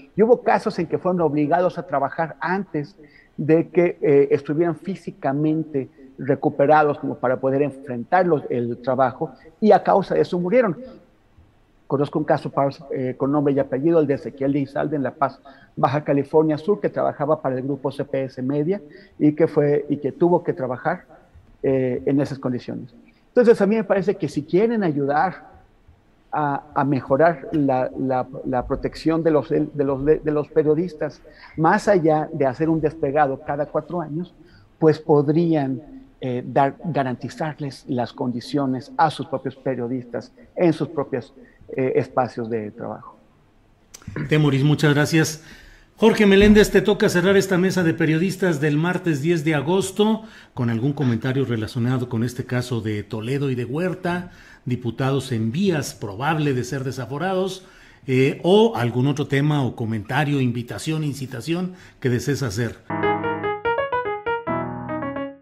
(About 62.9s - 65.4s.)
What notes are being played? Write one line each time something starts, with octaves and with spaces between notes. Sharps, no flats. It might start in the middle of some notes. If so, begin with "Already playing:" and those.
Already playing: G#2 E3
G#4
A#4
G#4
A#4
C#5
B4
G#4
A#4
E2 B2 F#3 E4
D#4
C#4
C#4